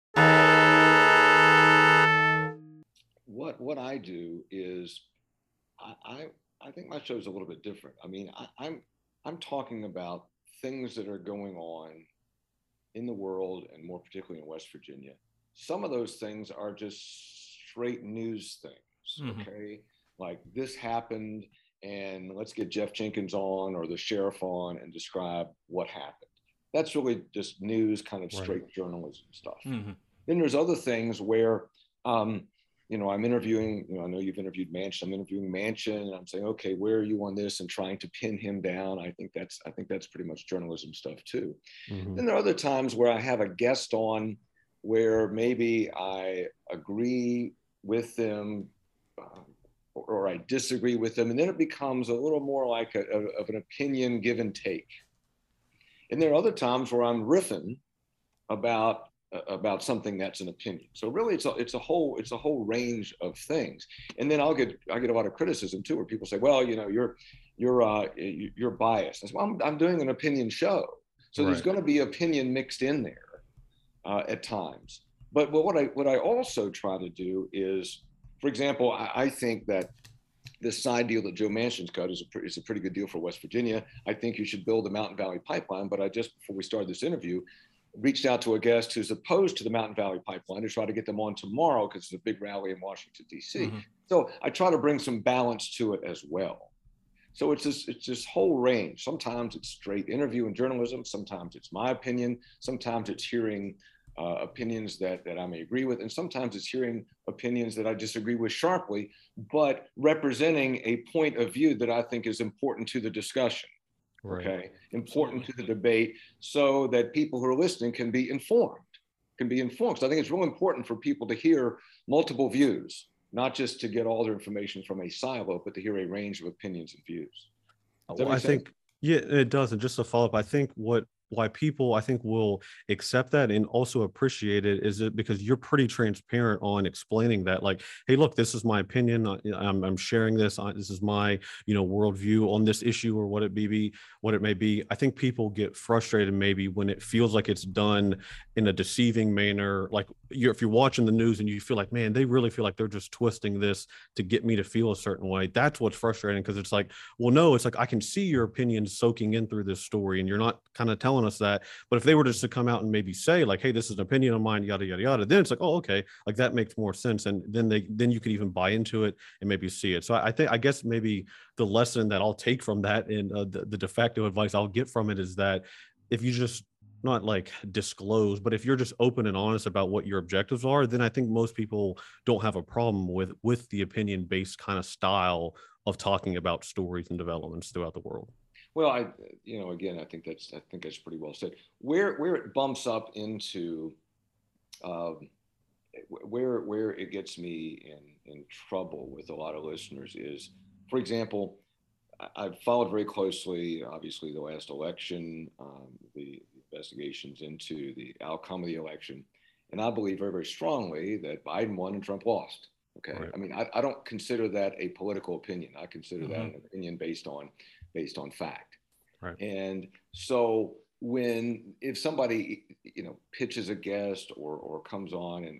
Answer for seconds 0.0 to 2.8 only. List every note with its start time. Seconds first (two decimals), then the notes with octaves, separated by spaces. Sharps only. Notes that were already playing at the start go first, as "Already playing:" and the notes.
0.16 D#2 G#4 A4 B4 A#5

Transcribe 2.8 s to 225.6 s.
what what I do is I, I, I think my show is a little bit different. I mean, I, I'm I'm talking about things that are going on in the world and more particularly in West Virginia. Some of those things are just straight news things. Mhm. Okay, like this happened, and let's get Jeff Jenkins on or the sheriff on and describe what happened. That's really just news, kind of Right. straight journalism stuff. Mhm. Then there's other things where, um, you know, I'm interviewing, you know, I know you've interviewed Manchin. I'm interviewing Manchin and I'm saying, okay, where are you on this and trying to pin him down. I think that's, I think that's pretty much journalism stuff too. Mhm. Then there are other times where I have a guest on where maybe I agree with them um, or, or I disagree with them. And then it becomes a little more like a, a- of an opinion give and take. And there are other times where I'm riffing about uh, about something that's an opinion. So really, it's a it's a whole it's a whole range of things. And then I'll get I get a lot of criticism too, where people say, "Well, you know, you're you're uh, you- you're biased." I say, well, I'm, I'm doing an opinion show, so there's going to be opinion mixed in there uh, at times. But what I what I also try to do is, for example, I, I think that this side deal that Joe Manchin's cut is a, is a pretty good deal for West Virginia. I think you should build the Mountain Valley Pipeline. But I just, before we started this interview, reached out to a guest who's opposed to the Mountain Valley Pipeline to try to get them on tomorrow because it's a big rally in Washington, D.C. Mhm. So I try to bring some balance to it as well. So it's this, it's this whole range. Sometimes it's straight interview and journalism. Sometimes it's my opinion. Sometimes it's hearing uh, opinions that, that I may agree with. And sometimes it's hearing opinions that I disagree with sharply, but representing a point of view that I think is important to the discussion. Right. Okay. Important to the debate so that people who are listening can be informed, can be informed. So I think it's real important for people to hear multiple views, not just to get all their information from a silo, but to hear a range of opinions and views. Well, I sense? think yeah, it does. And just to follow up, I think what why people I think will accept that and also appreciate it is it because you're pretty transparent on explaining that like hey look this is my opinion. I- I'm, I'm sharing this. This is my you know worldview on this issue or what it may be what it may be. I think people get frustrated maybe when it feels like it's done in a deceiving manner. Like you're if you're watching the news and you feel like man they really feel like they're just twisting this to get me to feel a certain way that's what's frustrating because it's like well no it's like i can see your opinion soaking in through this story and you're not kind of telling us that but if they were just to come out and maybe say like hey this is an opinion of mine yada yada yada then it's like oh okay like that makes more sense and then they then you could even buy into it and maybe see it so i, I think i guess maybe the lesson that i'll take from that and uh, the, the de facto advice i'll get from it is that if you just not like disclose, but if you're just open and honest about what your objectives are, then I think most people don't have a problem with with the opinion based kind of style of talking about stories and developments throughout the world. Well, I, you know, again, I think that's I think that's pretty well said. Where where it bumps up into, um, where where it gets me in in trouble with a lot of listeners is, for example, I've followed very closely, obviously, the last election, um, the investigations into the outcome of the election, and I believe very very strongly that Biden won and Trump lost. Okay, right. I mean, I, I, don't consider that a political opinion. I consider mm-hmm. that an opinion based on based on fact. Right. And so when if somebody you know pitches a guest or or comes on and,